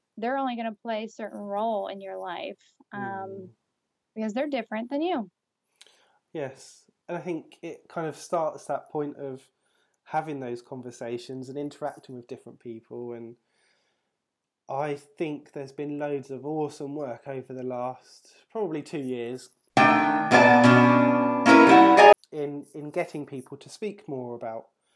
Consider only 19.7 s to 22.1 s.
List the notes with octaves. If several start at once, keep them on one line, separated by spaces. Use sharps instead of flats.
D#3 A3 D4 G5
A#2 A3 B3 F4 D5 A5
B2 C#4 D4
A#3 C#4 E4 A#4 B4
G3 E4 F#5
G#4 D5 D#5 G#5 A#5